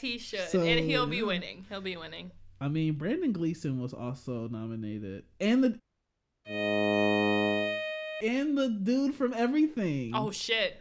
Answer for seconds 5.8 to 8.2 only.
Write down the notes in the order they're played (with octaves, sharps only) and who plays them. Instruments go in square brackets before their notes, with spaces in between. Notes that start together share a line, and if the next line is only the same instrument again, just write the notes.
[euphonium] G#2 [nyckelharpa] D#5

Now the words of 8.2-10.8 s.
and the dude from Everything. Oh shit!